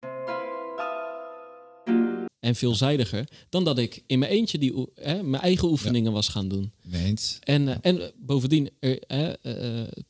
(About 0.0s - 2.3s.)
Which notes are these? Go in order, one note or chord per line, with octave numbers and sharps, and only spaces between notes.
C3
E4 B4 F5 C6
E5 F5 A5 D#6 F6
F#3 A#3 D4 D#4 F4 G4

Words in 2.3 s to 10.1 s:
En veelzijdiger dan dat ik in mijn eentje die, hè, mijn eigen oefeningen was gaan doen. En, eh, en bovendien, er, eh, eh,